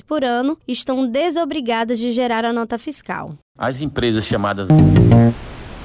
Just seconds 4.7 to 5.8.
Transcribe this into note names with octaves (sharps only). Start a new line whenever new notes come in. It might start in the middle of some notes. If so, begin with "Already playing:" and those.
Already playing: D#3
G1
A#1
A#2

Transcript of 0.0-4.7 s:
por ano, estão desobrigadas de gerar a nota fiscal. As empresas chamadas